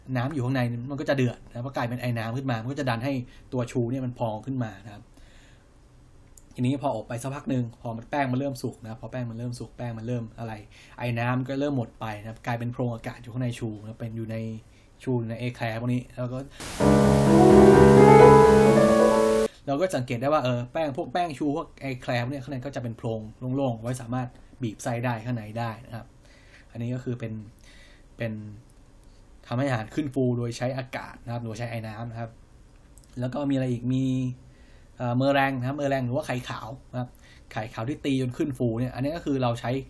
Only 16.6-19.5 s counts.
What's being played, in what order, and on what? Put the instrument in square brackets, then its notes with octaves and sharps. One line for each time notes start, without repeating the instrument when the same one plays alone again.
[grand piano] C#2 [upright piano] D4
[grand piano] C#2
[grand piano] C#2 [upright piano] E4
[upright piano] F#4
[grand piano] C#2 [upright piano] G4
[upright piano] G4
[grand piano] C#2 [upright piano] G4
[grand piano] C#3 [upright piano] G#4
[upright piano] A4
[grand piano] C#2 [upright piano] B4
[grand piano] C#2
[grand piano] A2 [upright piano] C#5
[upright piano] D5
[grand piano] A2 [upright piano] C#5
[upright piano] B4
[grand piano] A2 [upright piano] A4